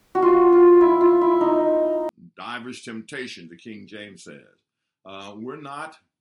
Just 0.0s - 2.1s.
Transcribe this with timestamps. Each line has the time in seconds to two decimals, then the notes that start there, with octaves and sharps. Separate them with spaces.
0.15 F#4
0.22 F4
0.52 F4
0.81 E4
1.01 F4
1.21 E4
1.41 D#4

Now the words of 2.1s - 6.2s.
divers temptations, the King James says. Uh, we're not